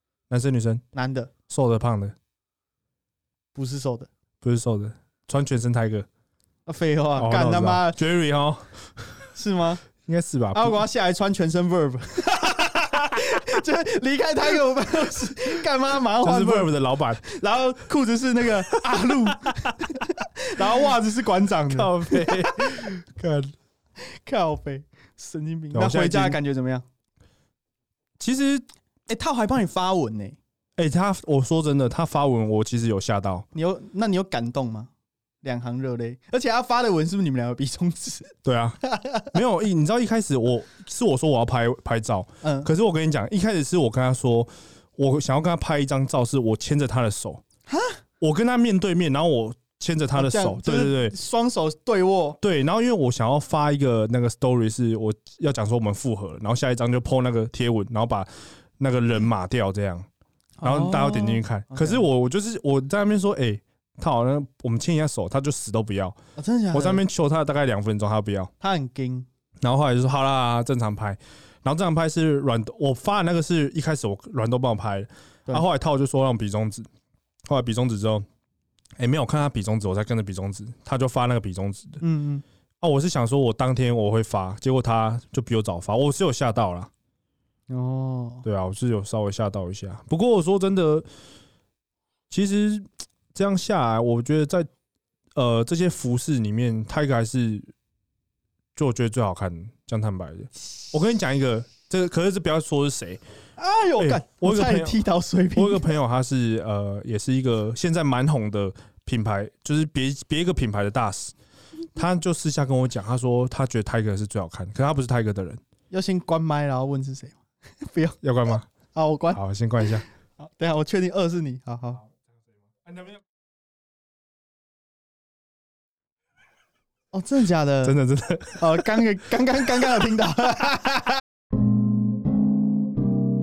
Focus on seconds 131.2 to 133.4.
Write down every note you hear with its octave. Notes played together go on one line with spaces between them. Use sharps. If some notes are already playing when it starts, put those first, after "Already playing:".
A#2 G#3 C4
D3 G#3 C4
C3 G3 A#3 D4